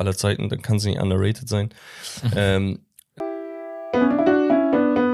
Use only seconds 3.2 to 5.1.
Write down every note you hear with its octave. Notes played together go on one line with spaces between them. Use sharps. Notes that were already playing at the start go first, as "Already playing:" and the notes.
Already playing: E4 G4
B3
C#4
D4
E4
D4 F#4
C#4 E4
B3 D4
B3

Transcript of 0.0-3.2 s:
aller Zeiten, dann kann es nicht underrated sein. ähm,